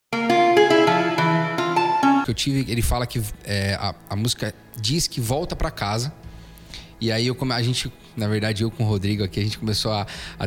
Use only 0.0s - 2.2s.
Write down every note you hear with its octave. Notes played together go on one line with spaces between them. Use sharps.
A#3
F4
G#4
E4
F3
E3
F4
A5
C#4